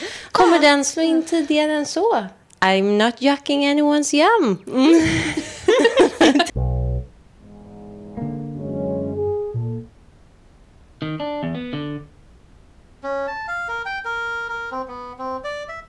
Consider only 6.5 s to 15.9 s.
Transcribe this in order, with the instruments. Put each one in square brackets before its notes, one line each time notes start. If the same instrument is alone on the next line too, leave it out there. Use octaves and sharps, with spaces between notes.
[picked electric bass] B1
[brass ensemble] E2 G#2
[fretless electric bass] D3 A#3
[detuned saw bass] F#2 [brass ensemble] E3 G#3 C#4
[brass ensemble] G#4
[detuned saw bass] A#2 [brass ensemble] A4
[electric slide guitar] D#3
D4
E2
B3
D3
[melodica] C#4
A5
F5
A#4
G5
A#4
A#4
C4
B3
C4
D5
E5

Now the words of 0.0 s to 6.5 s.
Kommer den slå in tidigare än så? I'm not yucking anyone's yum.